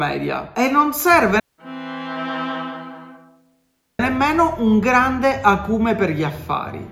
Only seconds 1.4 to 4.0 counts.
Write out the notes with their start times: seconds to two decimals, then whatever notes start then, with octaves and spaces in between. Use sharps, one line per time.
1.63 E3 C4